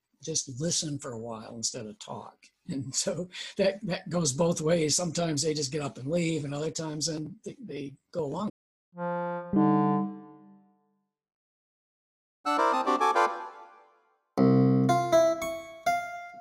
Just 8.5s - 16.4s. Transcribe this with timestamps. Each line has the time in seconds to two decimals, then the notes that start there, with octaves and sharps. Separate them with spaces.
8.95 F3
9.53 D3 G3 D#4
12.46 D4 F#5 E6 F#6
12.58 E4 A#4 C5 D5
12.73 C4 A5 D#6
12.86 C4 D4 F#4 G4 D5
13.00 F#4 A4 G#5 D6
13.15 F4 A4 B4 D5 F5 G5
14.38 C2
14.89 F4
15.13 E4
15.42 C#6
15.87 F5